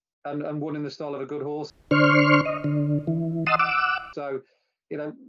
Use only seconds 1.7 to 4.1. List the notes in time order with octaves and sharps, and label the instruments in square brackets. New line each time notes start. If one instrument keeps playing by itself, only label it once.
[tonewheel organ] D3 D4 C5 C6 C#6 F6
D#5
D3
E3
D#5 F#5 A5 C6 D#6 E6
F#5 D6 E6